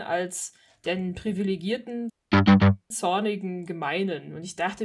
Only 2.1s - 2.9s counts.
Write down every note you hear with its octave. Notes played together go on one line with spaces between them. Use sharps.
G2
G2
G2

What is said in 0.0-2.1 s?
als den privilegierten,